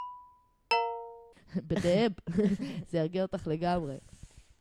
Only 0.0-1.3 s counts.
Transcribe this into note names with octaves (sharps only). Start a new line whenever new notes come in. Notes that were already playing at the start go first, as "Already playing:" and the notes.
Already playing: B5
A#4 F5 A#5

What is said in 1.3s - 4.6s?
בדב. זה ירגיע אותך לגמרי.